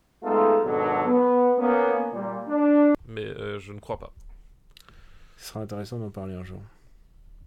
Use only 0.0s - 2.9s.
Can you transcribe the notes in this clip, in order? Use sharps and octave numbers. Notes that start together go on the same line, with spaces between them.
G#3 A3 B3 D#4 F4 A4
G#1 B2 F#3 D4 A4
B3
A#3 B3 C#4
A#2 G3
D4